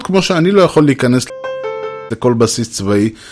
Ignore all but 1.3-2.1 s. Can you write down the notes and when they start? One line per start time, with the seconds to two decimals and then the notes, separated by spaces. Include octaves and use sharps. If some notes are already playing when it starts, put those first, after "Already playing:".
Already playing: C5
1.44 C5
1.64 A4
1.83 A4